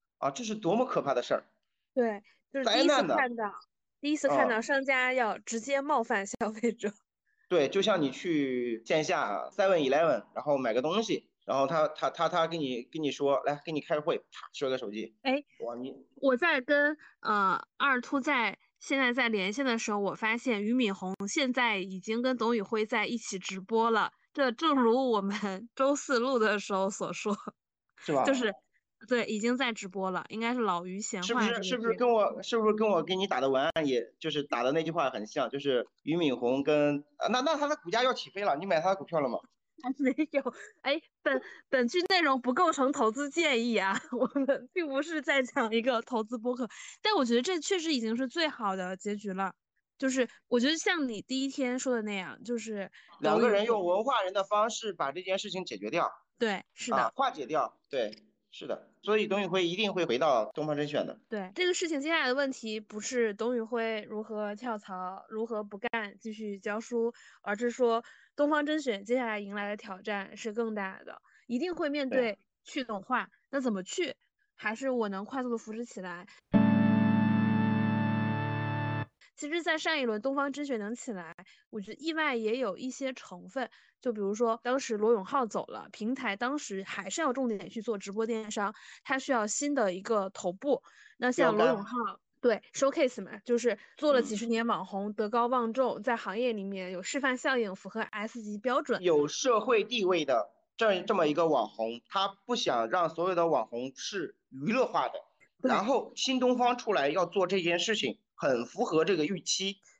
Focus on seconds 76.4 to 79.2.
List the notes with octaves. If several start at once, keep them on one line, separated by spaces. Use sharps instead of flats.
A2 D3 G3 A3 C#4 A5